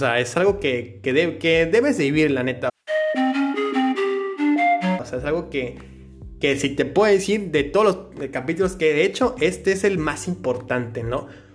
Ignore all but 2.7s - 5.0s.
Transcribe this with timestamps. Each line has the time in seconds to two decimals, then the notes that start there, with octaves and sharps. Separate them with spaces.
2.88 D#5
3.16 C4
3.34 C#4
3.55 G#4
3.74 C4
3.96 G4
4.38 D4
4.57 F5
4.81 F#3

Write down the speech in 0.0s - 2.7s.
O sea, es algo que, que, que debes de vivir, la neta.